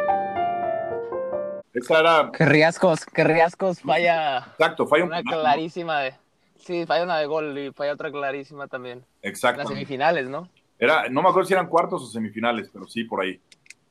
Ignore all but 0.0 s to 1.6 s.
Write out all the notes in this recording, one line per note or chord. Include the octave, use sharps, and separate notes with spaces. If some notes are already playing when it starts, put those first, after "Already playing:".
Already playing: D5
G5
F5
E5
A#4
C5
D5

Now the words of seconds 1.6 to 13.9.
Esa era, Que Riascos, que Riascos falla exacto, fue un una ¿no? clarísima de. Sí, falla una de gol y falla otra clarísima también. En Exacto. las semifinales, ¿no? Era, no me acuerdo si eran cuartos o semifinales, pero sí, por ahí.